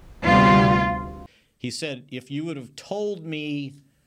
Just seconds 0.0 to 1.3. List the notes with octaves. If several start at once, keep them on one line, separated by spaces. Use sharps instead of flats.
D2 C3 G3 B3 F4